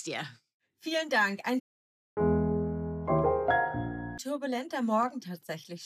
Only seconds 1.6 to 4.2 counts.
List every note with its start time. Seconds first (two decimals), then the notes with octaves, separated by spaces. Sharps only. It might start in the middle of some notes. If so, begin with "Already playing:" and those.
2.17 E2 G#3
3.07 D#2 E4 G4 C#5 C6
3.23 G#4 A#4 C5 G5
3.48 F5 F#5 A#5 G#6
3.74 A#1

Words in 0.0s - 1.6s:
dir? Vielen Dank. Ein